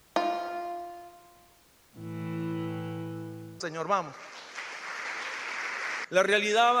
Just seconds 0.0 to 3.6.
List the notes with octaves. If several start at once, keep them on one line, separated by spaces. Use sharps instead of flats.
F4
A2 E3